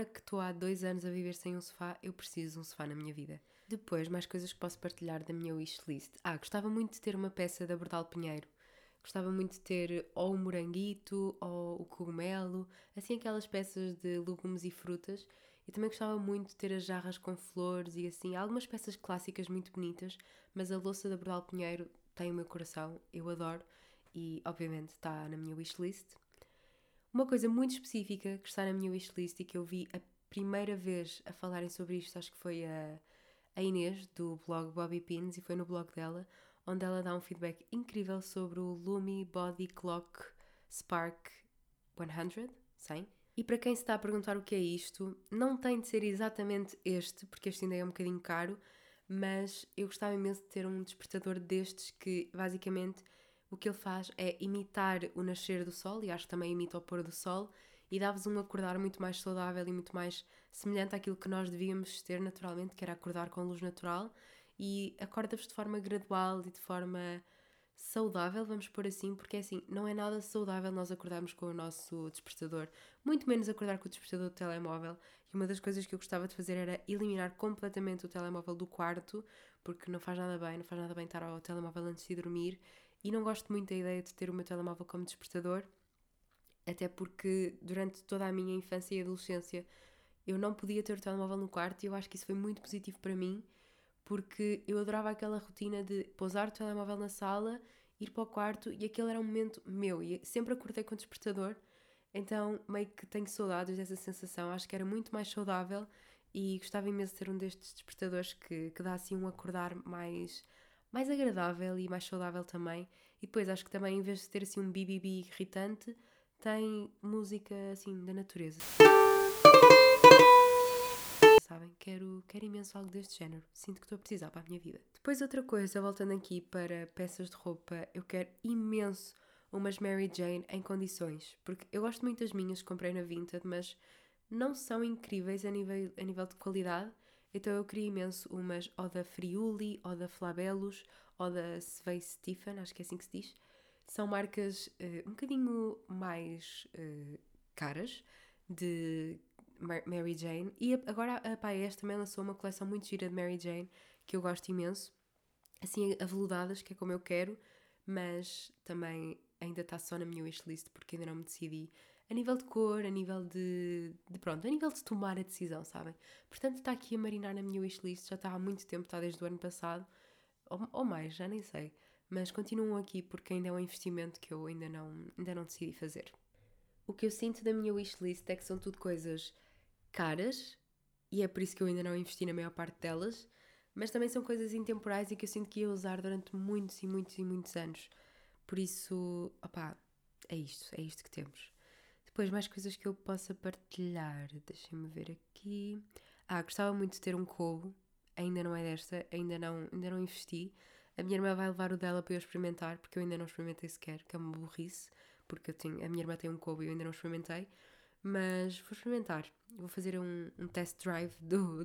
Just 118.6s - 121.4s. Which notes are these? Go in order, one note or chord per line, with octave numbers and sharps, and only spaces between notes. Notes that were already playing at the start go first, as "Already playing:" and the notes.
A4
G4
D5
C5
B4
C5
B4
C5
B4
A4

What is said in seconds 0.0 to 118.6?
que estou há dois anos a viver sem um sofá, eu preciso de um sofá na minha vida. Depois, mais coisas que posso partilhar da minha wishlist. Ah, gostava muito de ter uma peça da Bordal Pinheiro. Gostava muito de ter ou o moranguito ou o cogumelo, assim aquelas peças de legumes e frutas. E também gostava muito de ter as jarras com flores e assim, algumas peças clássicas muito bonitas, mas a louça da Bordal Pinheiro tem o meu coração, eu adoro e obviamente está na minha wishlist. Uma coisa muito específica que está na minha wishlist e que eu vi a primeira vez a falarem sobre isto, acho que foi a, a Inês, do blog Bobby Pins, e foi no blog dela, onde ela dá um feedback incrível sobre o Lumi Body Clock Spark 100, 100. E para quem se está a perguntar o que é isto, não tem de ser exatamente este, porque este ainda é um bocadinho caro, mas eu gostava imenso de ter um despertador destes que basicamente o que ele faz é imitar o nascer do sol e acho que também imita o pôr do sol e dá-vos um acordar muito mais saudável e muito mais semelhante àquilo que nós devíamos ter naturalmente, que era acordar com luz natural e acorda-vos de forma gradual e de forma saudável, vamos pôr assim, porque é assim, não é nada saudável nós acordarmos com o nosso despertador, muito menos acordar com o despertador do telemóvel. E uma das coisas que eu gostava de fazer era eliminar completamente o telemóvel do quarto, porque não faz nada bem, não faz nada bem estar ao telemóvel antes de dormir. E não gosto muito da ideia de ter o meu telemóvel como despertador, até porque durante toda a minha infância e adolescência eu não podia ter o telemóvel no quarto e eu acho que isso foi muito positivo para mim porque eu adorava aquela rotina de pousar o telemóvel na sala, ir para o quarto e aquele era um momento meu e sempre acordei com o despertador, então meio que tenho saudades dessa sensação, acho que era muito mais saudável e gostava imenso de ter um destes despertadores que, que dá assim um acordar mais, mais agradável e mais saudável também. E depois acho que também em vez de ter assim um BBB irritante, tem música assim da natureza,